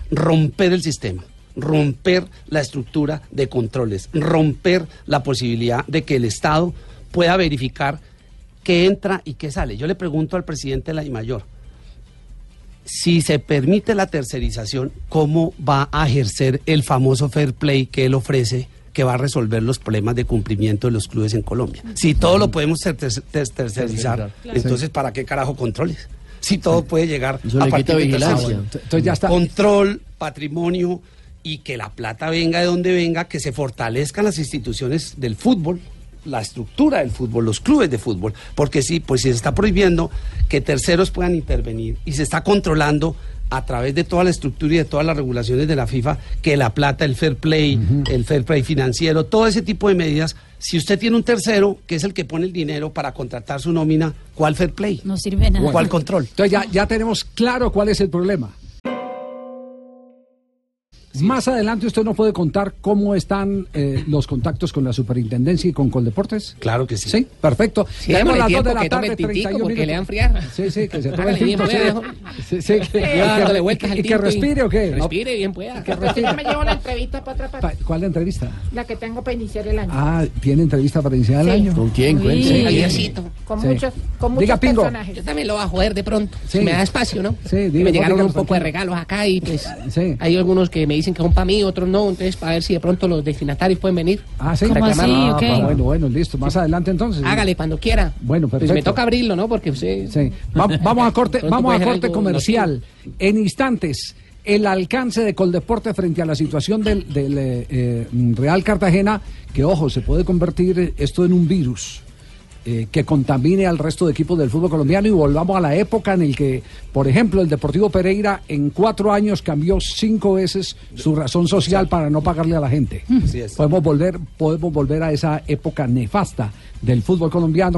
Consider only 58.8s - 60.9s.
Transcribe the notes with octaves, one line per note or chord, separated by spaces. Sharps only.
B3 C5 D5 F#5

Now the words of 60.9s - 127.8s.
Más adelante usted nos puede contar cómo están eh, los contactos con la superintendencia y con Coldeportes. Claro que sí. Sí, perfecto. Sí, Tenemos las dos tiempo de la que tarde, tintico, 31 porque le dan friar. Sí, sí, que se tome el tinto. sí. Sí, sí, que, que- dándole que- vueltas al que y- respire o qué. No, Respire bien, pueda. que respire. Yo me llevo la entrevista para otra Pa- parte. ¿Cuál la entrevista? La que tengo para iniciar el año. Ah, ¿tiene entrevista para iniciar el Sí. año? ¿Con quién? Javiercito, con Sí. muchos, con muchos Diga, Pingo. personajes. Yo también lo voy a joder de pronto. Sí. Si me da espacio, ¿no? Sí, diga, me llegaron un poco de regalos acá y pues Sí. hay algunos que me dicen que son para mí, otros no. Entonces, para ver si de pronto los destinatarios pueden venir. Ah, sí. ¿Cómo así? Ah, ok. pa- bueno, bueno, listo. Más adelante entonces. Hágale cuando quiera. Bueno, Pues perfecto. me toca abrirlo, ¿no? Porque usted... Sí. Va- vamos a corte, vamos a corte comercial. En instantes, el alcance de Coldeporte frente a la situación del, del, eh, eh, Real Cartagena, que ojo, se puede convertir esto en un virus. Eh, que contamine al resto de equipos del fútbol colombiano y volvamos a la época en el que, por ejemplo, el Deportivo Pereira en cuatro años cambió cinco veces su razón social para no pagarle a la gente. Así es. Podemos volver, podemos volver a esa época nefasta del fútbol colombiano.